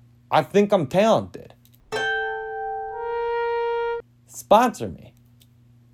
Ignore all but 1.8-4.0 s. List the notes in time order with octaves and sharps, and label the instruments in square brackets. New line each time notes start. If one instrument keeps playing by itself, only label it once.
[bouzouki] A4 G5
[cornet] A#4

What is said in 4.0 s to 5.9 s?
Sponsor me.